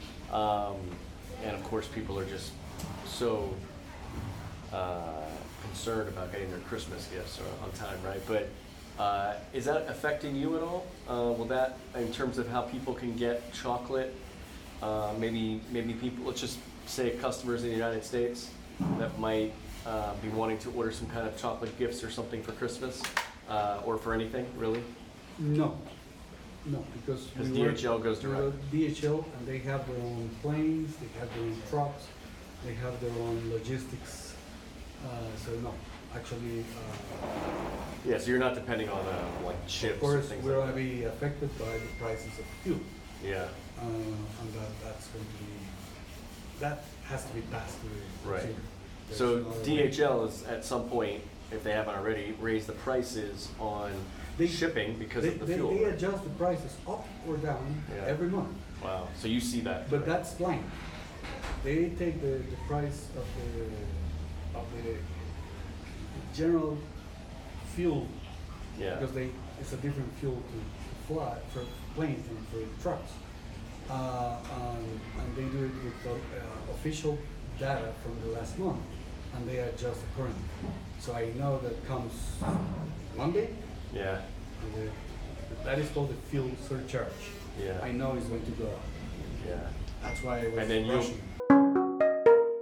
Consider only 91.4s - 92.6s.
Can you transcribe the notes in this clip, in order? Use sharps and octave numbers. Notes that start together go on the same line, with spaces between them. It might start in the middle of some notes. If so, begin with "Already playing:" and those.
Already playing: B4
C#4
F#4
D#5
A#4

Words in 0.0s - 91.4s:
Um, and of course, people are just so uh, concerned about getting their Christmas gifts on time, right? But uh, is that affecting you at all? Uh, will that, in terms of how people can get chocolate, uh, maybe maybe people, let's just say customers in the United States that might uh, be wanting to order some kind of chocolate gifts or something for Christmas uh, or for anything, really? No, no, because. Because we DHL goes we direct. DHL, and they have their own planes, they have their own trucks, they have their own logistics. Uh, So no, actually, uh, Yeah, so you're not depending on uh, like chips Of or course, things we're like going to that. be affected by the prices of fuel, Yeah, uh, and that, that's going to be, that has to be passed to the right. consumer. So no other way. DHL is at some point, if they haven't already, raised the prices on They- shipping because They, of the they, fuel. they right? adjust the prices up or down Yeah. every month, Wow, so you see that? but that's blind. They take the, the price of the, of the general fuel, Yeah. because they, it's a different fuel to fly, for planes and for trucks. Uh, um, and they do it with uh, official data from the last month, and they are just accordingly. So I know that comes Monday, Yeah, and the, that is called the fuel surcharge. Yeah. I know it's going to go up. yeah. That's why I was And then you'll, rushing.